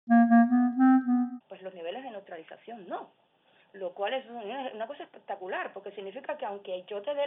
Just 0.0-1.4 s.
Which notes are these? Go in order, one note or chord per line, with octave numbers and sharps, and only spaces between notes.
A#3
A#3
B3
C4
B3